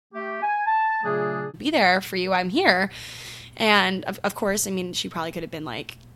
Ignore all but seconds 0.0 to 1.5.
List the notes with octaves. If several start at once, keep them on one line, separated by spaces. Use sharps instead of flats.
A3 G4
G#5
A5
A#2 C#3 F#3 A3 D4 G#4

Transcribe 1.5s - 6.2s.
be there for you, I'm here. And of, of course, I mean, she probably could have been like,